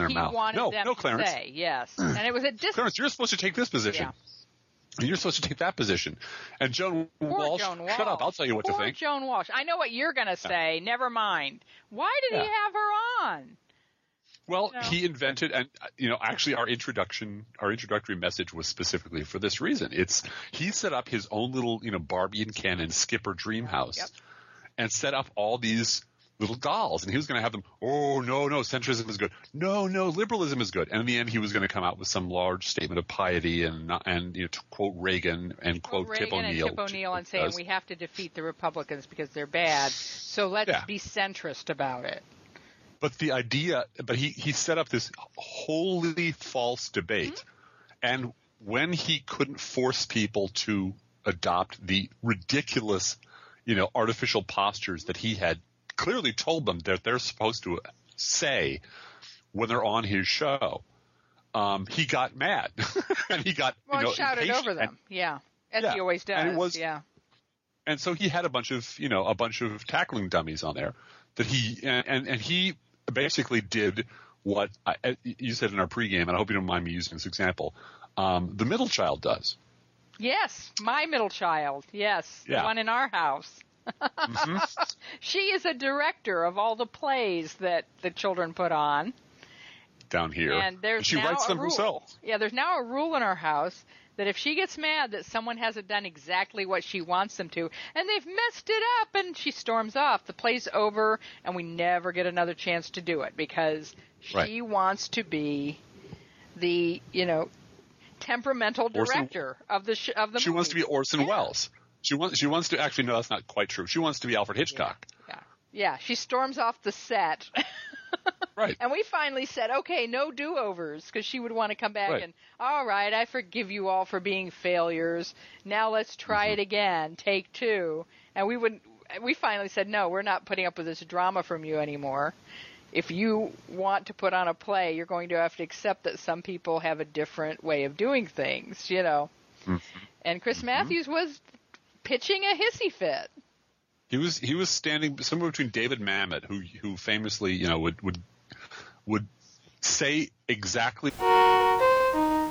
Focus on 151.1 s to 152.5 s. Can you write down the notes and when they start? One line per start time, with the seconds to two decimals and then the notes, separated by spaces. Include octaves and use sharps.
151.21 F#4 A#4
151.80 C5
152.14 D#4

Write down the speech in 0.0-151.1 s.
their he mouth. no, no, Clarence. say yes, hmm. and it was a dis- Clarence, you're supposed to take this position. Yeah. And you're supposed to take that position. And Joan Poor Walsh, Joan Walsh. shut up. I'll tell you what Poor to think. Joan Walsh. I know what you're going to say. Never mind. Why did he have her on? Well, No. he invented, and uh, you know, actually, our introduction, our introductory message was specifically for this reason. It's he set up his own little, you know, Barbie and Ken and Skipper dream house, Yep. and set up all these little dolls, and he was going to have them. Oh no, no, centrism is good. No, no, liberalism is good. And in the end, he was going to come out with some large statement of piety and and you know, to quote Reagan and quote Reagan Tip and O'Neill, Tip O'Neill and saying we have to defeat the Republicans because they're bad. So let's Yeah. be centrist about it. But the idea, but he, he set up this wholly false debate. And when he couldn't force people to adopt the ridiculous, you know, artificial postures that he had clearly told them that they're supposed to say when they're on his show, um, he got mad. and he got, Well, you know, and shouted impatient. over them. yeah, as Yeah. he always does. And it was- yeah. and so he had a bunch of you know a bunch of tackling dummies on there that he and and, and he basically did what I, you said in our pregame, and I hope you don't mind me using this example. Um, the middle child does. Yes, my middle child. Yes, the one in our house. she is a director of all the plays that the children put on. Down here, And there's she now writes a them rule. herself. Yeah, there's now a rule in our house that if she gets mad that someone hasn't done exactly what she wants them to, and they've messed it up, and she storms off, the play's over, and we never get another chance to do it because she Right. wants to be the you know temperamental Orson- director of the sh- of the. She wants to be. Orson Yeah. Welles. She wants. She wants to actually. No, that's not quite true. She wants to be Alfred Hitchcock. Yeah, yeah. She storms off the set. Right. And we finally said, okay, no do-overs, because she would want to come back Right. and, all right, I forgive you all for being failures. Now let's try Mm-hmm. it again. Take two. And we would, we finally said, no, we're not putting up with this drama from you anymore. If you want to put on a play, you're going to have to accept that some people have a different way of doing things, you know. Mm-hmm. And Chris Matthews was pitching a hissy fit. He was he was standing somewhere between David Mamet, who who famously you know would would would say exactly